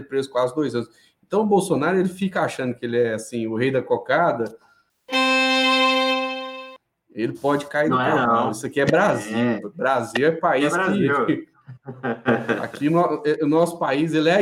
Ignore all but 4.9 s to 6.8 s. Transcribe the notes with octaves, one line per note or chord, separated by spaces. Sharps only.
C4 C5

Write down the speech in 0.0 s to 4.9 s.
preso quase dois anos. Então o Bolsonaro ele fica achando que ele é assim, o rei da cocada,